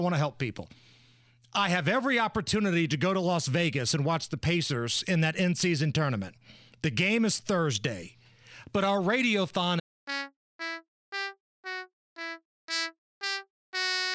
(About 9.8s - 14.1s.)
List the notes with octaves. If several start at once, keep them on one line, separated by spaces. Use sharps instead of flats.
C#4
E4
G4
F#4
E4
E4
G4
F#4